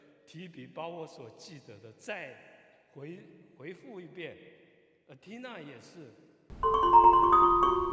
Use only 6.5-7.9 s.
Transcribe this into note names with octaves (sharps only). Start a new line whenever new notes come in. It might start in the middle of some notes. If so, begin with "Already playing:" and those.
A4 C6
C#6
F4 C6
A#5
F4 A#5
C6
F4 C#6
D#6
F4 C#6
F#4 C#6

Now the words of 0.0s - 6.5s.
提笔把我所记得的再回回复一遍。呃，缇娜也是